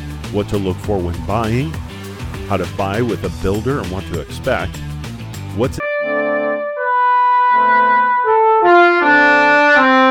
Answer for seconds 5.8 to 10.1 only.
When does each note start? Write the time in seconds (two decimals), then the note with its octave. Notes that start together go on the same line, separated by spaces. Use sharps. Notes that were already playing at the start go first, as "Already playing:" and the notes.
Already playing: D5
6.01 D3 A3 C4
6.76 B4
7.51 B2 A3 C4
8.25 A4
8.63 F4
9.01 D3 A3 C4 D4
9.75 C4